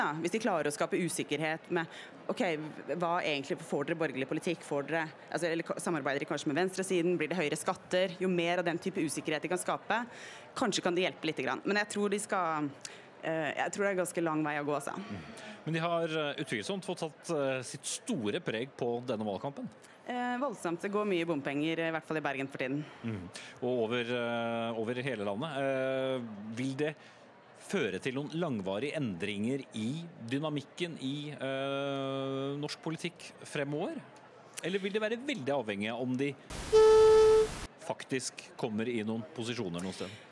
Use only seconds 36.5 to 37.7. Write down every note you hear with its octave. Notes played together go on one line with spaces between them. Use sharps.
A4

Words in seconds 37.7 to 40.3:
faktisk kommer i noen posisjoner noe sted?